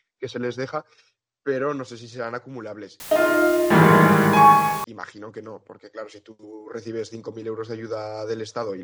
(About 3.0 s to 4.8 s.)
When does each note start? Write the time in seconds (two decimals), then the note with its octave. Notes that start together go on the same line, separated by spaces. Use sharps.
3.11 D#4 F4
3.70 A1 G#2 D#3 E3 G3 G#3
4.33 G#5 C#6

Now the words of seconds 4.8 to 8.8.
Imagino que no, porque claro, si tú recibes 5.000 euros de ayuda del Estado y